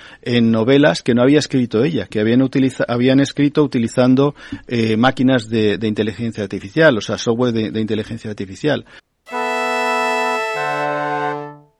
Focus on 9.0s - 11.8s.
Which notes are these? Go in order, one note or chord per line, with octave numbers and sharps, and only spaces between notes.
B3 A4 B4 E5
D3 C5 F#5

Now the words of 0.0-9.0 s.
en novelas que no había escrito ella, que habían, utiliza, habían escrito utilizando eh, máquinas de, de inteligencia artificial, o sea, software de, de inteligencia artificial.